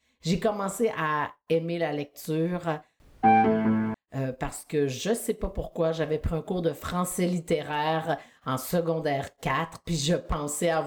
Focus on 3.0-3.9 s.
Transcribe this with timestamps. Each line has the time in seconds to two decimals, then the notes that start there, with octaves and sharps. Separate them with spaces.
3.23 A2 G5
3.44 A3
3.65 A2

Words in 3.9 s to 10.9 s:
euh, parce que je sais pas pourquoi j'avais pris un cours de français littéraire en secondaire 4 puis je pensais